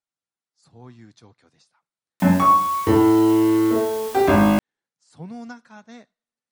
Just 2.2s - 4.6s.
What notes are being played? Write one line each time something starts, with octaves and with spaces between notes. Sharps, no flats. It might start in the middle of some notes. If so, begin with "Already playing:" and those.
F#2
C#6
A2
A3
G4
G#1